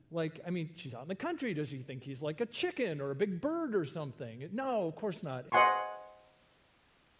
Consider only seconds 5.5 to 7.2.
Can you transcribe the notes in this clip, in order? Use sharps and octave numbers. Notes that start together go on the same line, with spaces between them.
C5 D#5 F#5 G#5 C6 C#6